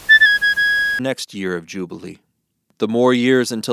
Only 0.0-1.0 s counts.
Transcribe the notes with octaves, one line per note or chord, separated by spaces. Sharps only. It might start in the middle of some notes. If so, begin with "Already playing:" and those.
A6
A6
G#6
G#6
G#6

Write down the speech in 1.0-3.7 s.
next year of Jubilee. The more years until